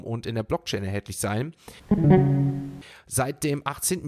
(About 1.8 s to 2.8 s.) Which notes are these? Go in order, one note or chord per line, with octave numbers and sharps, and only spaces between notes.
G#3
E3
D3
F#3
C#3